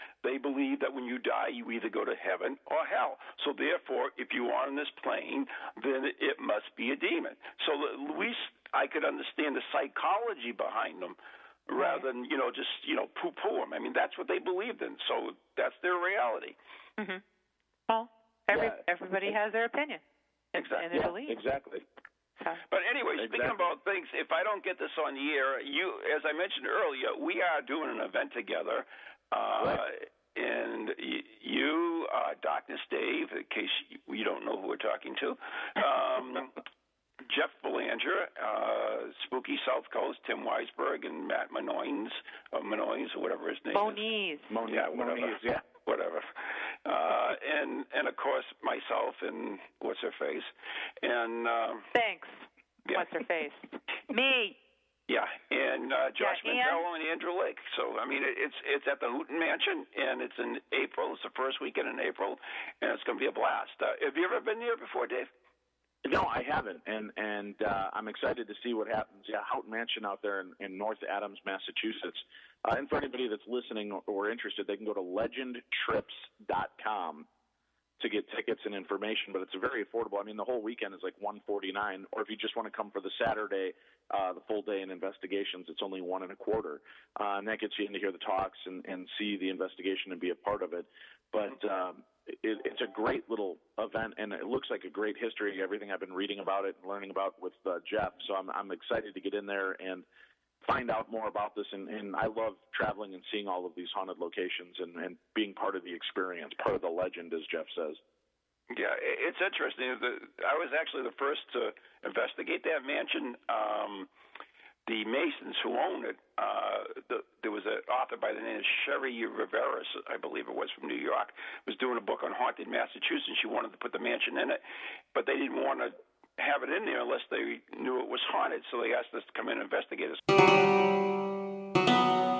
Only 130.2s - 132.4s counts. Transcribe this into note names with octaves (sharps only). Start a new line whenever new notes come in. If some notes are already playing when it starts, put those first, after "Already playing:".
G3
F#3
G3
F#3
B3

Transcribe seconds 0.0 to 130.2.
They believe that when you die, you either go to heaven or hell. So therefore, if you are on this plane, then it must be a demon. So at least I could understand the psychology behind them rather than you know just you know poo poo them. I mean that's what they believed in. So that's their reality. Mm-hmm. Well, every, Yeah. everybody has their opinion Exactly. and their Yeah, belief. exactly. So, But anyway, speaking about things, if I don't get this on the air, you, as I mentioned earlier, we are doing an event together. Uh, And y- you, uh, Darkness Dave, in case you you don't know who we're talking to, um, Jeff Belanger, uh, Spooky South Coast, Tim Weisberg, and Matt Manoines, or Manoines, or whatever his name is. Moniz. Moniz, Yeah, whatever. Moniz, yeah. Whatever. Uh, and and of course myself and what's her face, and um, Thanks. Yeah. What's her face? Me. yeah, and uh, Josh Yeah, and- Mantello and Andrew Lake. So I mean, it, it's it's at the Houghton Mansion, and it's in April. It's the first weekend in April, and it's going to be a blast. Uh, have you ever been there before, Dave? No, I haven't, and and uh, I'm excited to see what happens. Yeah, Houghton Mansion out there in, in North Adams, Massachusetts. Uh, and for anybody that's listening or, or interested, they can go to legendtrips.com to get tickets and information. But it's very affordable. I mean, the whole weekend is like 149, or if you just want to come for the Saturday, uh, the full day in investigations, it's only one and a quarter, uh, and that gets you in to hear the talks and and see the investigation and be a part of it. But um, it, it's a great little event, and it looks like a great history. Everything I've been reading about it and learning about with uh, Jeff, so I'm I'm excited to get in there and find out more about this. And, and I love traveling and seeing all of these haunted locations and, and being part of the experience, part of the legend, as Jeff says. Yeah, it's interesting. I was actually the first to investigate that mansion. Um, the Masons who own it, uh, the, there was an author by the name of Sherry Rivera, I believe it was from New York, was doing a book on haunted Massachusetts. She wanted to put the mansion in it, but they didn't want to have it in there unless they knew it was haunted. So they asked us to come in and investigate it.